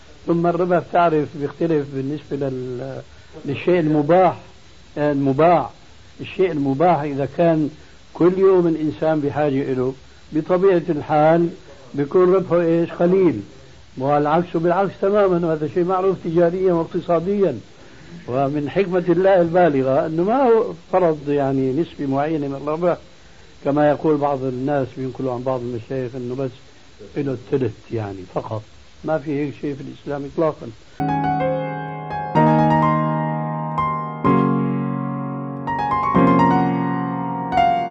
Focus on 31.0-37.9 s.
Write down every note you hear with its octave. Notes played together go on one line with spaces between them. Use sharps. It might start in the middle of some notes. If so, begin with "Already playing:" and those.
Already playing: D#3 G#3 C#4 F#5
G#5
F#5
C5
G#5
D#3 A#3 D#4 A#5
G#5
G#5
A#5
C6
C6
C#3 F#3 A#3 C#4 C6
A#5
G#5
C6
C#6
C3 F3 A#3 C#4 C6
C6
A#5
F#5
F#5
F5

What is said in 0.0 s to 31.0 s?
ثم الربح تعرف بيختلف بالنسبة لل... للشيء المباح المباع. الشيء المباح إذا كان كل يوم الإنسان بحاجة له بطبيعة الحال بيكون ربحه إيش؟ قليل. والعكس بالعكس تماما وهذا شيء معروف تجاريا واقتصاديا. ومن حكمة الله البالغة أنه ما هو فرض يعني نسبة معينة من الربح كما يقول بعض الناس بينقلوا عن بعض المشايخ أنه بس له الثلث يعني فقط. ما في هيك شيء في الإسلام إطلاقا.